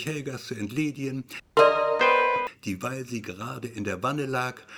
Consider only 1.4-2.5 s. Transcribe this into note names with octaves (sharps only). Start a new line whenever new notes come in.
A#4 D5 D#5 C6
B3 B4 C5 G5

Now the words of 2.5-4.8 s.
dieweil sie gerade in der Wanne lag,